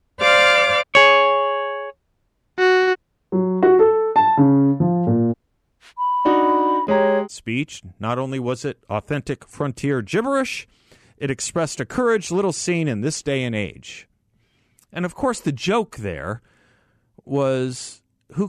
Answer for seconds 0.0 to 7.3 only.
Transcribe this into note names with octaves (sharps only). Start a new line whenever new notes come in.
C5 D5 F5 D6 F6
G#4 C#5
F#4
F#3
F#4
A4
A5
C#3
F3
A#2
B5
D4 D#4 F#4
G#3 G4 C#5 A#5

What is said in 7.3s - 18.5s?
speech. Not only was it authentic frontier gibberish, it expressed a courage little seen in this day and age. And of course, the joke there was who